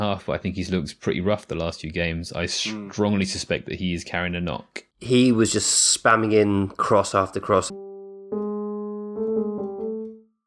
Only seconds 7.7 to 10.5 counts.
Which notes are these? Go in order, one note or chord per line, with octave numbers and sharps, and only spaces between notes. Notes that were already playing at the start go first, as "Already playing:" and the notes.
Already playing: G3
G#3
A3
A3
G#3
G3
A3